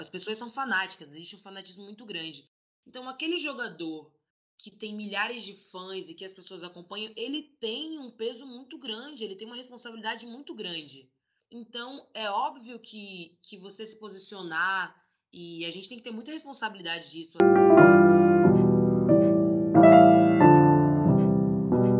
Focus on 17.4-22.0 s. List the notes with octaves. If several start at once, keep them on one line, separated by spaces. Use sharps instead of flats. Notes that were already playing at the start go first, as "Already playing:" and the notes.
Already playing: A2 G3 F4 G4
G4
E4
G2 E3 G3 F4
E2 B2 G3
A2 E3 G3 D5
A2 E3 G3 F5
E5
F5
F2 D3 F3 A5
E2 C3 G3
B2 G3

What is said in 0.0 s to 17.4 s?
As pessoas são fanáticas, existe um fanatismo muito grande. Então aquele jogador que tem milhares de fãs e que as pessoas acompanham, ele tem um peso muito grande, ele tem uma responsabilidade muito grande. Então, é óbvio que, que você se posicionar, e a gente tem que ter muita responsabilidade disso.